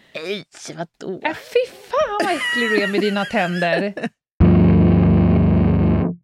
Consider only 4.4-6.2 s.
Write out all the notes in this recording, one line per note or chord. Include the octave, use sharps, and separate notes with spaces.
D2 G2 F3